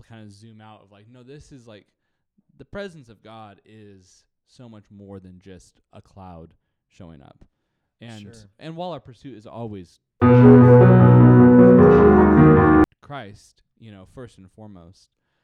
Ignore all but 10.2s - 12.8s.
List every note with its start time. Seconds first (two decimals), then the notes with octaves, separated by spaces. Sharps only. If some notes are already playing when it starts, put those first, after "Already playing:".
10.22 B2 B4
10.41 B3 G#4
10.61 B2 B4
10.80 F#3 F#4
10.99 B2 D#4
11.20 B3
11.26 F#4
11.39 B2
11.52 B4
11.58 F#3
11.78 D#2 G#4
11.98 G#3
12.05 F#4
12.18 D#4
12.31 F#4
12.37 D#3
12.57 D#2